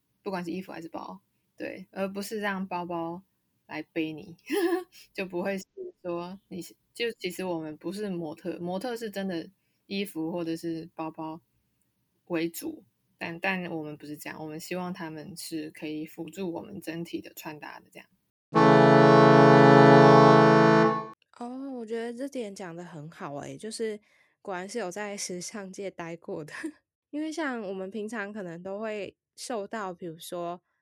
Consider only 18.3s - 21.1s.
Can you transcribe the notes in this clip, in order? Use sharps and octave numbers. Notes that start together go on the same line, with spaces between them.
C#3 E3 A3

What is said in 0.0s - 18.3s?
不管是衣服还是包，对，而不是让包包来背你，就不会是说你就其实我们不是模特，模特是真的衣服或者是包包为主，但但我们不是这样，我们希望他们是可以辅助我们整体的穿搭的这样。